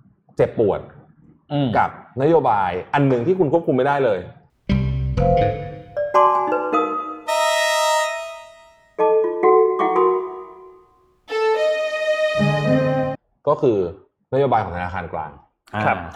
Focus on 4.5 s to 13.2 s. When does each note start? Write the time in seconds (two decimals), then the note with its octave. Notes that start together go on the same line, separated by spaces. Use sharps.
4.69 C2 G3
5.17 F1 B4 C5 F5
5.37 G#2 D3
5.97 D5
6.14 F#4 D5 G#5 A5 C6 D6
6.35 G#5
6.47 D#4 B4
6.73 D#4 A#4 F5 D#6
7.28 D#5 E5 A#5
8.99 A4 D#5 A5 D6
9.24 F4
9.43 F#4 G4 A4 F#5
9.79 E4 E5 F#5 G5 C#6 D6
9.96 F#4 A#4 G#5 B5 D#6
11.29 A4
11.58 D#5
12.38 D3 G#3
12.69 C4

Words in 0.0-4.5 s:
เจ็บปวดอืมกับนโยบายอันหนึ่งที่คุณควบคุมไม่ได้เลย